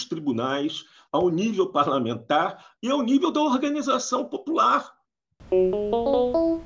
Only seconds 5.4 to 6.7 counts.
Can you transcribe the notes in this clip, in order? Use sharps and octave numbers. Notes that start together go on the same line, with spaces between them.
F#3
G#3
A#3
C#4
B3
E4